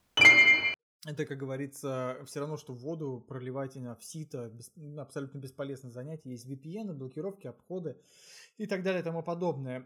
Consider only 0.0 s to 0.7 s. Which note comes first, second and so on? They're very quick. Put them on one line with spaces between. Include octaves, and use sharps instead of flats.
F#7 D7 C7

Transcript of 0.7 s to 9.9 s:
это, как говорится, все равно, что воду проливать на в сито, абсолютно бесполезное занятие. Есть VPN, блокировки, обходы и так далее и тому подобное.